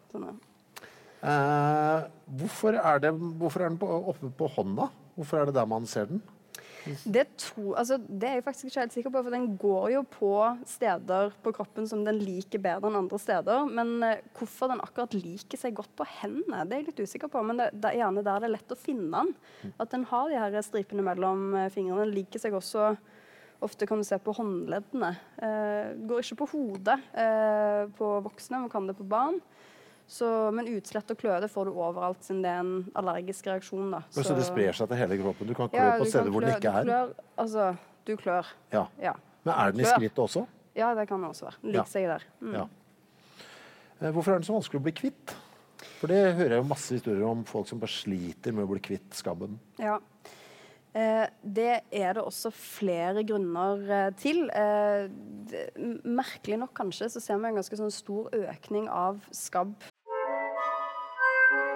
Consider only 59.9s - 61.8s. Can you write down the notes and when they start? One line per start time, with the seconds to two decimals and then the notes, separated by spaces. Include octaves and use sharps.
60.07 A4 C5 A#5
60.24 C#4 E5
60.56 D5 B5 C#6 D#6
60.71 B5
61.18 C5 B5 C6 G6
61.49 C#4 G#4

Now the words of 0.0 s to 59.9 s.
Sånne. Eh, hvorfor, er det, hvorfor er den på, oppe på hånda? Hvorfor er det der man ser den? Det, to, altså, det er jeg faktisk ikke helt sikker på, for den går jo på steder på kroppen som den liker bedre enn andre steder. Men eh, hvorfor den akkurat liker seg godt på hendene, det er jeg litt usikker på. Men det, det er gjerne der det er lett å finne den. At den har de her stripene mellom eh, fingrene. Den liker seg også Ofte kan du se på håndleddene. Eh, går ikke på hodet eh, på voksne, men kan det på barn. Så, men utslett og kløe får du overalt, siden det er en allergisk reaksjon. da. Så, så det sprer seg til hele kroppen? Du kan klø Ja, på steder hvor den ikke ikke du er? Klør, altså, du klør. Ja. Ja. Men er den i skrittet også? ja, det kan det også være. Den liker seg der. Mm. Ja. Eh, Hvorfor er den så vanskelig å bli kvitt? For det hører jeg jo masse historier om folk som bare sliter med å bli kvitt skabben. Ja. Eh, det er det også flere grunner eh, til. Eh, merkelig nok kanskje så ser vi en ganske sånn stor økning av skabb